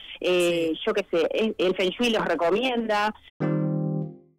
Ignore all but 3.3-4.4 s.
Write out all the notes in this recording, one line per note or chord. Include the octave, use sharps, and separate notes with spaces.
D#3 G3 C4 F4 G4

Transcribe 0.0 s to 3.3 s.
Eh, Yo qué sé, el, el Feng Shui los recomienda.